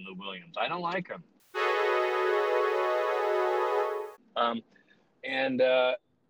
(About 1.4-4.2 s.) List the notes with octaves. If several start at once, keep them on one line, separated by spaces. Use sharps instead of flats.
F#4 G#4 A4 B4 C#5 D#5